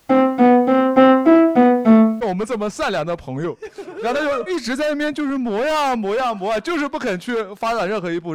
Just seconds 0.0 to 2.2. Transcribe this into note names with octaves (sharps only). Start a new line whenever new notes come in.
C4
B3
C4
C4
E4
B3
A3